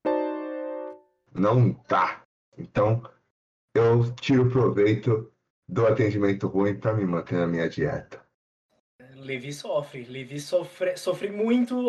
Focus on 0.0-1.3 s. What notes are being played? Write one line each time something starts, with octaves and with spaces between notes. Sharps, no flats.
D#4 F#4 C5 D5 A5